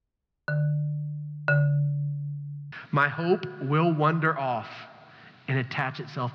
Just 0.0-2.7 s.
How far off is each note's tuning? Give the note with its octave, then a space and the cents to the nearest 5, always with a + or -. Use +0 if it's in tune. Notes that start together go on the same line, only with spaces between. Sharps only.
D3 +20
D3 -30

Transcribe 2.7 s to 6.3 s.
My hope will wander off and attach itself